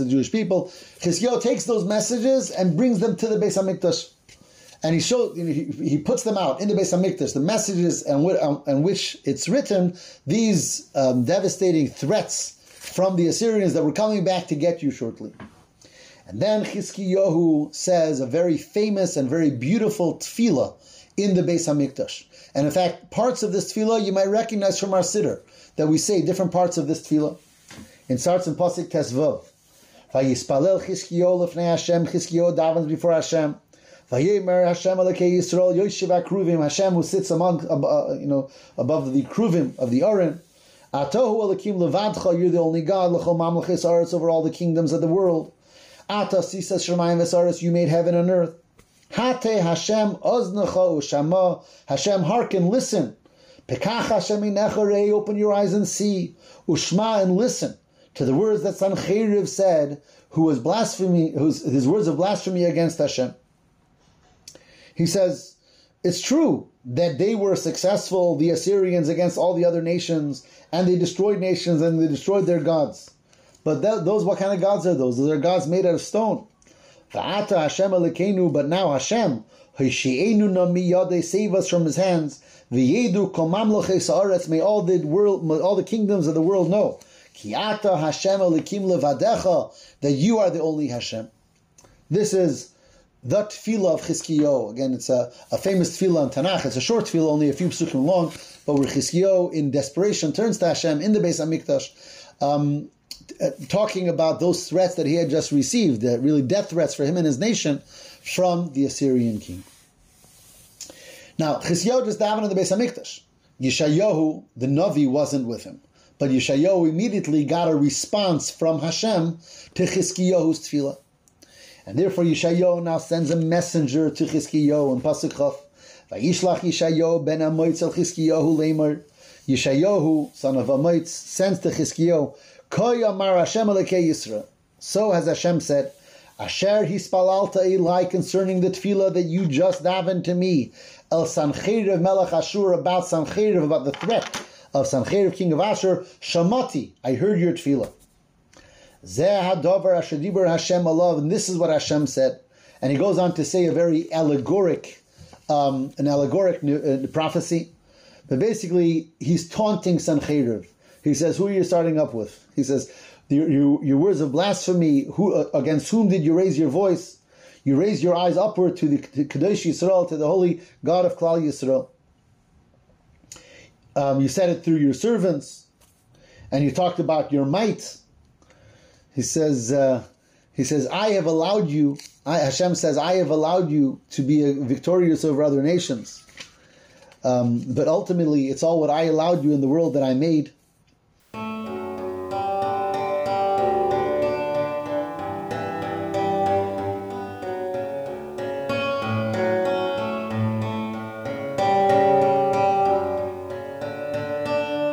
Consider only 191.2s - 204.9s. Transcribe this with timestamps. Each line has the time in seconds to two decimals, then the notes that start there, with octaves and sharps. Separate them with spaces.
191.34 A3
191.66 F#2
191.98 F#2
192.31 G3
192.62 D3
192.94 D3
193.26 G3
193.58 D2
193.91 D3
194.22 D4
194.54 D3
194.86 E3
195.19 G2
195.51 E3
195.82 G2
196.14 G3
196.46 G2
196.78 G2
197.10 B3
197.42 F#3
197.74 C#3
198.06 D2
198.38 C#3
198.69 C#4
199.02 A2
199.33 F#3
199.65 C#4
199.98 A3
200.30 A2
200.62 A3
200.93 A2
201.25 C#3
201.58 G3
201.89 C#3
202.21 G3
202.53 G3
202.85 F#2
203.17 F#2
203.50 C#3
203.81 D3
204.14 D3
204.46 D4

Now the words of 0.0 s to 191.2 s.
the Jewish people. Chizkiyo takes those messages and brings them to the Beis HaMikdash and he shows he, he puts them out in the Beis Hamikdash, the messages and, um, and which it's written these um, devastating threats from the Assyrians that were coming back to get you shortly. And then Chizkiyahu says a very famous and very beautiful tefillah in the Beis Hamikdash. And in fact, parts of this tefillah you might recognize from our siddur that we say different parts of this tefillah. In starts in Pasuk Tesvav. Vayispalel Chizkiyahu lefnei Hashem, Chizkiyahu davens before Hashem. Vayemer Hashem Alekei Yisrael Yoshiv Kruvim Hashem who sits among uh, you know above the Kruvim of the Aron. Atohu Alakim Levadcha, you're the only God, Lechol Mamlechis Aretz over all the kingdoms of the world. Ata sisa shemayim v'saris, you made heaven and earth. Hate Hashem oznecha ushama, Hashem hearken, listen. Pekach Hashem inecharei, open your eyes and see. Ushma and listen to the words that Sancheriv said, who was blasphemy, whose his words of blasphemy against Hashem. He says, it's true that they were successful, the Assyrians, against all the other nations, and they destroyed nations and they destroyed their gods. But that, those, what kind of gods are those? Those are gods made out of stone. But now Hashem, save us from His hands. May all the world, all the kingdoms of the world know. Kiata that you are the only Hashem. This is the tefillah of Chizkiyo. Again, it's a, a famous tefillah in Tanakh. It's a short tefillah, only a few psukim long, but where Chizkiyo, in desperation, turns to Hashem in the Beis Hamikdash, um, uh, talking about those threats that he had just received, uh, really death threats for him and his nation from the Assyrian king. Now, Chizkiyo just davened in the Beis Hamikdash. Yeshayahu, the Navi, wasn't with him. But Yeshayahu immediately got a response from Hashem to Chizkiyahu's tefillah. And therefore Yeshayahu now sends a messenger to Chizkiyahu in Pasuk Chaf. Vayishlach Yeshayahu ben Amoitz el Chizkiyahu lemar. Yeshayahu, son of Amoitz, sends to Chizkiyahu, Koy amar Hashem Yisra. So has Hashem said, Asher hispalalta Eli concerning the tefillah that you just davened to me, El Sancheriv Melech Ashur about Sancheriv, about the threat of Sancheriv, king of Ashur, Shamati, I heard your tefillah. Hashem and this is what Hashem said. And he goes on to say a very allegoric, um, an allegoric uh, prophecy. But basically, he's taunting Sancheriv. He says, "Who are you starting up with?" He says, "Your, your, words of blasphemy. Who uh, against whom did you raise your voice? You raised your eyes upward to the to Kadosh Yisrael, to the holy God of Klal Yisrael. Um, you said it through your servants, and you talked about your might." He says, uh, he says, I have allowed you, I, Hashem says, I have allowed you to be victorious over other nations. Um, but ultimately, it's all what I allowed you in the world that I made.